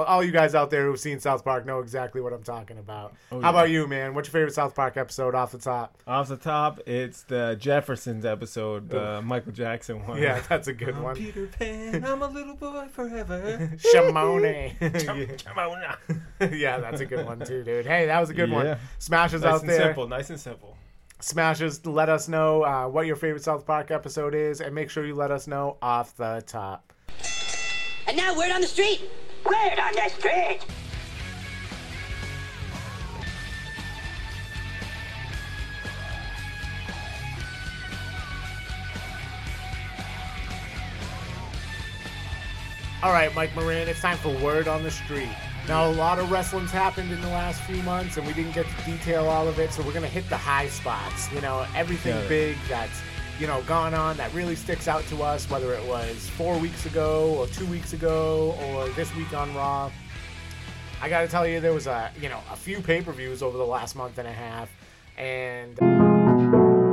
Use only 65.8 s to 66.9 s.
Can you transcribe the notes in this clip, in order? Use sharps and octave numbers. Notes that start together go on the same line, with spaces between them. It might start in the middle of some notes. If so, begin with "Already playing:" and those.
Already playing: C3 F3 G#3 F4
F3 G#3
B2
F#3 A3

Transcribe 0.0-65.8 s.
all you guys out there who've seen South Park know exactly what I'm talking about. Oh, How yeah. about you, man? What's your favorite South Park episode off the top? Off the top, it's the Jeffersons episode, the Michael Jackson one. Yeah, that's a good one. Peter Pan, I'm a little boy forever. Shimone. Now. yeah, that's a good one too, dude. Hey, that was a good Yeah. one. Smashes Nice out there. simple. Nice and simple. Smashes, let us know uh, what your favorite South Park episode is, and make sure you let us know off the top. And now word on the street. Word on the street. All right, Mike Moran, it's time for Word on the Street. Now, a lot of wrestling's happened in the last few months, and we didn't get to detail all of it, so we're going to hit the high spots. You know, everything Got it. big that's, you know, gone on that really sticks out to us, whether it was four weeks ago, or two weeks ago, or this week on Raw. I got to tell you, there was a, you know, a few pay per views over the last month and a half, and,